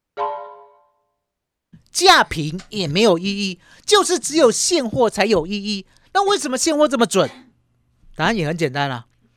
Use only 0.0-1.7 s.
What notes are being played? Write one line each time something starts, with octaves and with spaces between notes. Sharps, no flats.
G#4 D5 F5 A5 B5 C6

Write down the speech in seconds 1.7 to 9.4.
价平也没有意义，就是只有现货才有意义。那为什么现货这么准？答案也很简单啦、